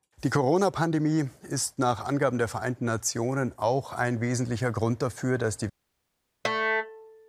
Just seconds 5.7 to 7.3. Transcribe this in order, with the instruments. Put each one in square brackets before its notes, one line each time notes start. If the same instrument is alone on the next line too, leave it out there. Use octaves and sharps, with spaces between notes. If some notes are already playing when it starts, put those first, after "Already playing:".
[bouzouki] A3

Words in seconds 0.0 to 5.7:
Die Corona-Pandemie ist nach Angaben der Vereinten Nationen auch ein wesentlicher Grund dafür, dass die